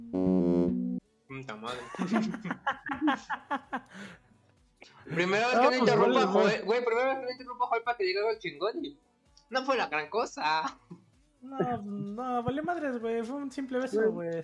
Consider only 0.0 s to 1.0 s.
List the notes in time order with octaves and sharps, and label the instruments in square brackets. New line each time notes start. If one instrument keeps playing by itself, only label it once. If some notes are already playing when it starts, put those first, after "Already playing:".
Already playing: [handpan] A#3
[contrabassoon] F#2
[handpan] F#3
[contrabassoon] F2
[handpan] B3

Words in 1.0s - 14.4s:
Puta madre. Primera vez No, que no pues, interrumpa a vale, Joel. Güey, primera vez que no interrumpa a Joel para que diga algo chingón y. No fue la gran cosa. No, no, valió madres, güey. Fue un simple beso, güey.